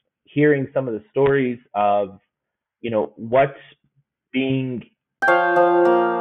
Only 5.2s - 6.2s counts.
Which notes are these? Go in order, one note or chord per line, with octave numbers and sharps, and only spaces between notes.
G5
F3 C#5 F5
F3
A#3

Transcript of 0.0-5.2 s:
hearing some of the stories of you know what being